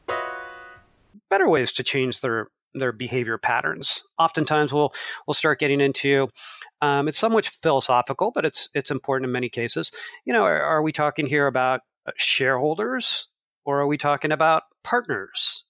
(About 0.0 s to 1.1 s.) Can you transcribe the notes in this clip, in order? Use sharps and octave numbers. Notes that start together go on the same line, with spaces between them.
F4 F#4 B4 C#5 D#5 E5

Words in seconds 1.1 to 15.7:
better ways to change their their behavior patterns. Oftentimes, we'll we'll start getting into um, it's somewhat philosophical, but it's it's important in many cases. You know, are, are we talking here about uh, shareholders or are we talking about partners?